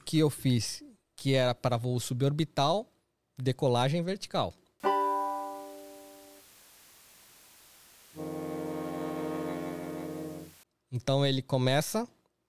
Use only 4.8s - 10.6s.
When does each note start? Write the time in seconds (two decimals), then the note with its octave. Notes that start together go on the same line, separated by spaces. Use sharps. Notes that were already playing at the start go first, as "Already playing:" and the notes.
4.83 D4 G4 B5
8.16 F2 D#3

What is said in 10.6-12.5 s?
Então ele começa